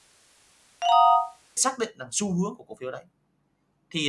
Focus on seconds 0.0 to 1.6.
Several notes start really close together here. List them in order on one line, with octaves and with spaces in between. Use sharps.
F5 F#5 A#5 D#6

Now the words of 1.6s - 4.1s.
xác định là xu hướng của cổ phiếu đấy. Thì